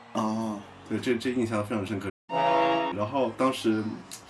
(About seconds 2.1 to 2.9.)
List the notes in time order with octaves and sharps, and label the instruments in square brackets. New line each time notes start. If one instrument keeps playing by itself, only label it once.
[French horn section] C#3 E3 [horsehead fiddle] A#5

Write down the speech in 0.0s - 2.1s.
啊对，这这印象非常深刻。